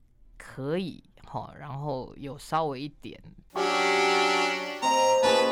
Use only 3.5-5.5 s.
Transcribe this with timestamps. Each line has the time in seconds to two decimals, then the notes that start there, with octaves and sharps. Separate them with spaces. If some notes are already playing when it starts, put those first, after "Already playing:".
3.55 F#3 C#4 D4 G4 C#6
4.82 C4 D#5 A#5
5.22 A#2 C#4 G#4 B4 A5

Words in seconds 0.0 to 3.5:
可以哈，然后有稍微一点